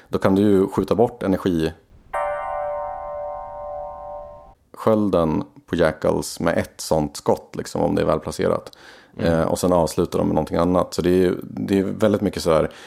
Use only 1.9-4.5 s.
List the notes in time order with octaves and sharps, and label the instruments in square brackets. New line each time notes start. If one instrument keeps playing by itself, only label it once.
[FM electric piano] D5 E5 F#5 G5 A#5 C6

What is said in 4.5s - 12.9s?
skölden på Jackals med ett sånt skott, liksom, om det är välplacerat. Mm. Eh, och sen avslutar de med någonting annat. Så det är, det är väldigt mycket så här,